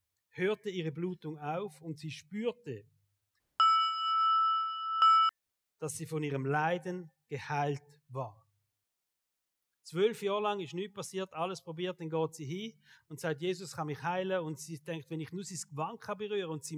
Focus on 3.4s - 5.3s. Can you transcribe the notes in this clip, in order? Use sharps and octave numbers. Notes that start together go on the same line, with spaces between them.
E6
E6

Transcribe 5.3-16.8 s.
dass sie von ihrem Leiden geheilt war. Zwölf Jahre lang ist nichts passiert, alles probiert, dann geht sie hin und sagt, Jesus kann mich heilen und sie denkt, wenn ich nur sein Gewand kann berühren und sie